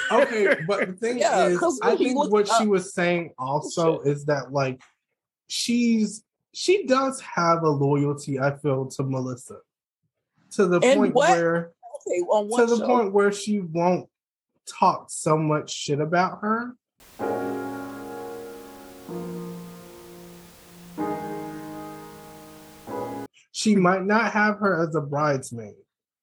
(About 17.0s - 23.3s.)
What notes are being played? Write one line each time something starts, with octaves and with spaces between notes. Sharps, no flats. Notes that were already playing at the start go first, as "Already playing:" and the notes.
A#2 G#3 C#4 F#4 A#4
F3 A#3 F4
D#3 G#3 D#4 G#4
A#2 G#3 C#4 G#4 B4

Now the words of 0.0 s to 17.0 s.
okay, but the thing Yeah, is, 'cause I think looked what she was saying also is that like she's she does have a loyalty. I feel to Melissa to the And point what- where Okay, on to one the show, point where she won't talk so much shit about her.